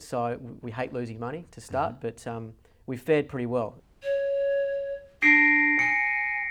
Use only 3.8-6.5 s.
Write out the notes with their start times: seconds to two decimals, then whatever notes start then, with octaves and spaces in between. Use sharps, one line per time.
4.03 C#5
5.22 D4 A#6 C7 D7
5.79 G#5 C#7